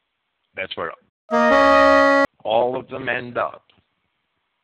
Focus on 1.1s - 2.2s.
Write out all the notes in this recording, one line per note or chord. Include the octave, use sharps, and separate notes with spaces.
A#3 D#5
C#4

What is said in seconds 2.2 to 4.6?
all of them end up.